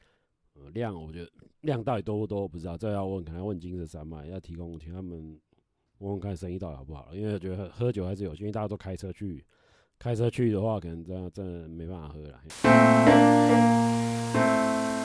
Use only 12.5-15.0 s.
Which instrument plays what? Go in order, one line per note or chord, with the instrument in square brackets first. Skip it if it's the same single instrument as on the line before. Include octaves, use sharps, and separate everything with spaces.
[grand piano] A#2 A3 C4
A#3 D4
A#2 A#3
A2 A3 C4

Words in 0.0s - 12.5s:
呃量，我觉得量到底多不多不知道，这要问，可能要问金色山脉，要提供请他们问问看生意到底好不好，因为我觉得喝酒还是有，因为大家都开车去。开车去的话，可能真的真的没办法喝了。